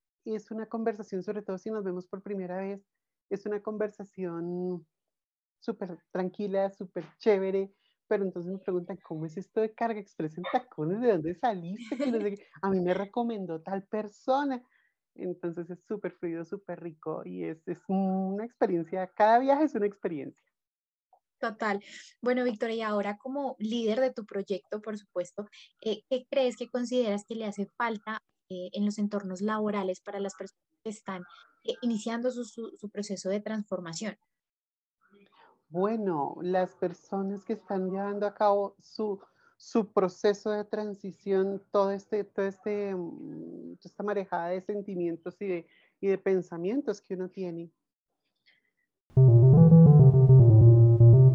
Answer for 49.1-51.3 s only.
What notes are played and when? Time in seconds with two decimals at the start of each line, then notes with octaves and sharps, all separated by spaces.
49.17 C3
49.28 A#2
49.43 C3
49.53 D3
49.57 E3
49.71 E3
49.86 D3
49.99 C3
50.14 C3
50.29 C3
50.39 A#2
50.50 A2
50.61 A#2
51.00 A#2
51.13 C3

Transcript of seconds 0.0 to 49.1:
es una conversación, sobre todo si nos vemos por primera vez, es una conversación súper tranquila, súper chévere, pero entonces me preguntan, ¿cómo es esto de carga express en tacones? ¿De dónde saliste? A mí me recomendó tal persona. Entonces es súper fluido, súper rico y es, una experiencia, cada viaje es una experiencia. Total. Bueno, Victoria, y ahora como líder de tu proyecto, por supuesto, eh, ¿qué crees que consideras que le hace falta eh, en los entornos laborales para las personas que están eh, iniciando su proceso de transformación? Bueno, las personas que están llevando a cabo su, su proceso de transición, todo este, todo este, mm, esta marejada de sentimientos y de, y de pensamientos que uno tiene.